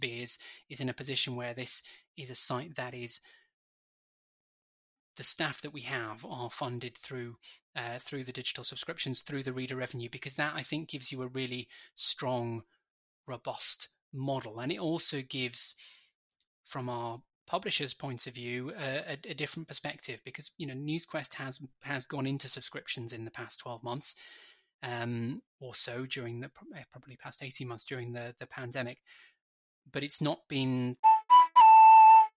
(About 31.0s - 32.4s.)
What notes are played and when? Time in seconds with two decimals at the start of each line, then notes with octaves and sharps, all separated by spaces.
31.04 A5
31.30 B5
31.56 B5
31.61 A5